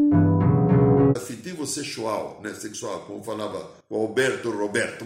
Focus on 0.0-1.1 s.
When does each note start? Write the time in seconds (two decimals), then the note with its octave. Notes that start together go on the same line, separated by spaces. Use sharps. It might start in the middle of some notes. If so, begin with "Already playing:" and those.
Already playing: D4
0.11 G2 E3 B3
0.40 C#2 B2 F#3
0.69 C#2 B2 F#3
0.97 B2 F#3 C#4